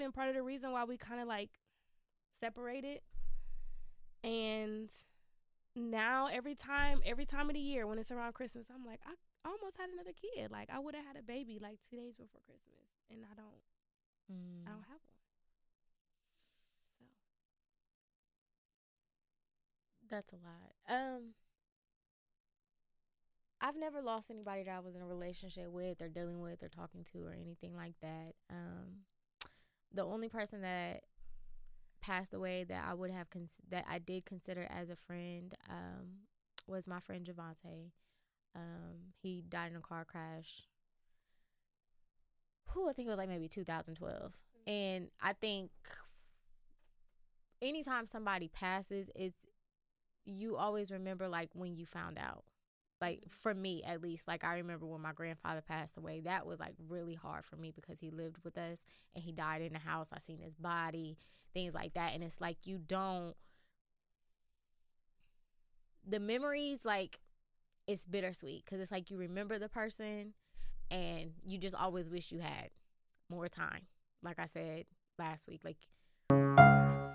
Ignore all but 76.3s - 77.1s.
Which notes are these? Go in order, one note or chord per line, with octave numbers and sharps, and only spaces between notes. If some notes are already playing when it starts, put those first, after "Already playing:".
Already playing: C#3
C#2 F5